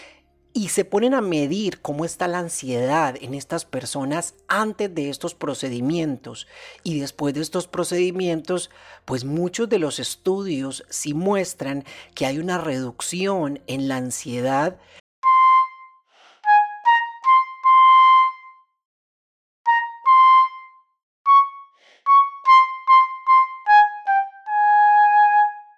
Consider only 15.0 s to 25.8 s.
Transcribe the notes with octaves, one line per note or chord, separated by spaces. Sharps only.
C6
G#5
A#5
C6
C6
A#5
C6
C#6
C#6
C6
C6
C6
G#5
G5
G#5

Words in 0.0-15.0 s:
y se ponen a medir cómo está la ansiedad en estas personas antes de estos procedimientos y después de estos procedimientos, pues muchos de los estudios sí muestran que hay una reducción en la ansiedad